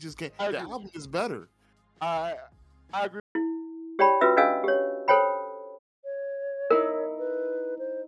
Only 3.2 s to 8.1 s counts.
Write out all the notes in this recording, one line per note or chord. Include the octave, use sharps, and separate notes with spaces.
E4
G4 C#5 D5 G5 A5 B5
C#4 F4 F#4 B4 E5 E6
C#4 D4 D#5 F5 G#5 E6
G4 C#5
A4 C5 C#5 G5 B5
C#5
D#4 E4 A#4
B4
C5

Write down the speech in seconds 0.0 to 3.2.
just can't. I The agree. album is better. I I agree